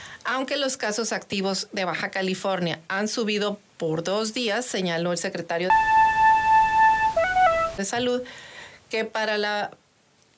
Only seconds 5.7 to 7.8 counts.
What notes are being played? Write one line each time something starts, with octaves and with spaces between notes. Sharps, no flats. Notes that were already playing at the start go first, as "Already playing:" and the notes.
Already playing: A5
E5
F#5
F#5
E5